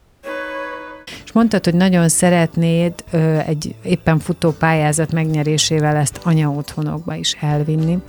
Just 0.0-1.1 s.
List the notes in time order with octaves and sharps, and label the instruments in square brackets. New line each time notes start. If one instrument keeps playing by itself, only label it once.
[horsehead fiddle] D#4 B4 [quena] C#5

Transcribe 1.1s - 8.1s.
És mondtad, hogy nagyon szeretnéd egy éppen futó pályázat megnyerésével ezt anya otthonokba is elvinni.